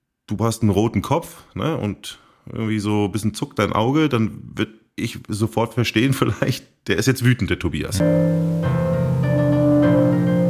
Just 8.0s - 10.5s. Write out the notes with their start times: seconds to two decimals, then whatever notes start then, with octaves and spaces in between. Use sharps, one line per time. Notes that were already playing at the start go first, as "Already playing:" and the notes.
Already playing: G2 E3 A#3 D4 E4 A#4 C5 D5
8.63 E2 C3 F3 A3 C5
8.93 A#4
9.23 D4 D5
9.38 D4 D5
9.52 D4 D5
9.82 A#1 A#2 F3 C4 E4 C5
9.97 C5
10.12 A#4
10.27 C5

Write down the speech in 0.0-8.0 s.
du hast einen roten Kopf ne? und irgendwie so ein bisschen zuckt dein Auge, dann wird ich sofort verstehen, vielleicht, der ist jetzt wütend, der Tobias.